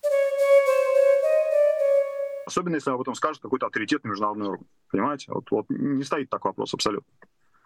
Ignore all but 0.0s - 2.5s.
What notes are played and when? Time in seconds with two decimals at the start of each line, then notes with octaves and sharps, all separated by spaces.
0.04 D5
0.10 C#5
0.38 C#5
0.66 C5
0.94 C#5
1.22 D#5
1.51 D5
1.79 C#5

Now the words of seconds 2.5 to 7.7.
Особенно, если об этом скажет какой-то авторитетный международный орган. Понимаете? Вот, вот не стоит так вопрос абсолютно.